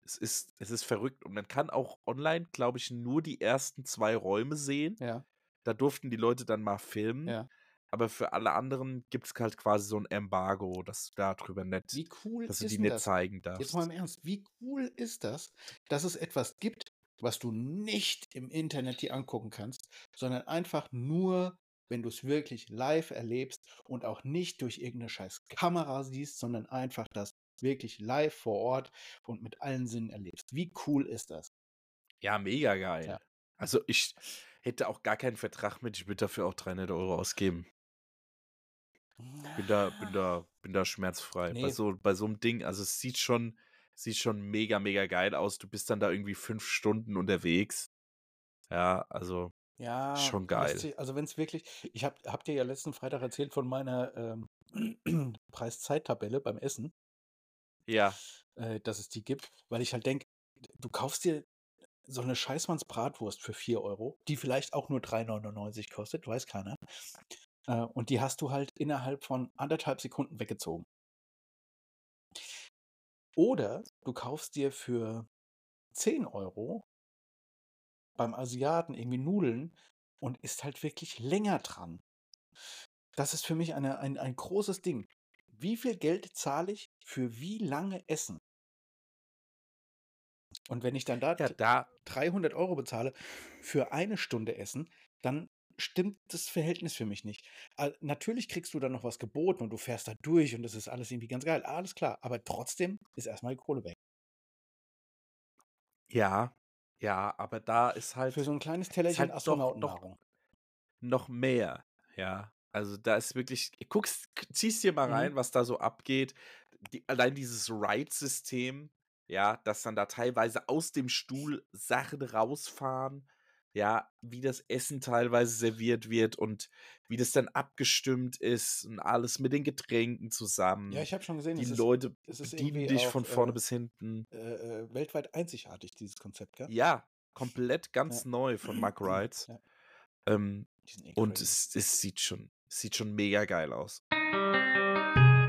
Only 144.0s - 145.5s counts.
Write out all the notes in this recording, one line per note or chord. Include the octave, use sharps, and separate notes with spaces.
D#4
G3
C4
G3
D#4
C3 G#4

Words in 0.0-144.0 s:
Es ist, es ist verrückt. Und man kann auch online, glaube ich, nur die ersten zwei Räume sehen. Ja, Da durften die Leute dann mal filmen. ja. Aber für alle anderen gibt es halt quasi so ein Embargo, dass du darüber nicht, Wie cool dass du die nicht das? zeigen Jetzt darfst. mal im Ernst, wie cool ist das, dass es etwas gibt, was du nicht im Internet dir angucken kannst, sondern einfach nur, wenn du es wirklich live erlebst und auch nicht durch irgendeine scheiß Kamera siehst, sondern einfach das wirklich live vor Ort und mit allen Sinnen erlebst. Wie cool ist das? Ja, mega geil. Ja. Also ich hätte auch gar keinen Vertrag mit, ich würde dafür auch 300 Euro ausgeben. Bin da, bin da, bin da schmerzfrei. Bei Nee. so, bei so einem Ding, also es sieht schon, sieht schon mega, mega geil aus. Du bist dann da irgendwie fünf Stunden unterwegs. Ja, also Ja, Schon geil. sich- Also wenn es wirklich, ich habe hab dir ja letzten Freitag erzählt von meiner ähm, Preis-Zeit-Tabelle beim Essen. ja, äh, dass es die gibt, weil ich halt denke, du kaufst dir so eine Scheißmanns Bratwurst für 4 Euro, die vielleicht auch nur 3,99 kostet, weiß keiner. Äh, und die hast du halt innerhalb von anderthalb Sekunden weggezogen. Oder du kaufst dir für 10 Euro beim Asiaten irgendwie Nudeln und ist halt wirklich länger dran. Das ist für mich eine, ein, ein großes Ding. Wie viel Geld zahle ich für wie lange Essen? Und wenn ich dann da ja, da, 300 Euro bezahle für eine Stunde Essen, dann stimmt das Verhältnis für mich nicht. Natürlich kriegst du dann noch was geboten und du fährst da durch und das ist alles irgendwie ganz geil. Alles klar. Aber trotzdem ist erstmal die Kohle weg. ja, ja, aber da ist halt Für so ein kleines Tellerchen halt Astronautennahrung. noch mehr, ja. Also da ist wirklich, guckst, ziehst dir mal Mhm. rein, was da so abgeht. Die, allein dieses Ride-System, ja, dass dann da teilweise aus dem Stuhl Sachen rausfahren, ja, wie das Essen teilweise serviert wird und wie das dann abgestimmt ist und alles mit den Getränken zusammen. Ja, ich habe schon gesehen, die es ist, Leute es ist bedienen irgendwie dich auch, von vorne äh, bis hinten. äh, äh, weltweit einzigartig, dieses Konzept, gell? Ja, komplett ganz Ja. neu von Mark Rides. Ja. Ähm, eh Und es, es sieht schon, es sieht schon mega geil aus.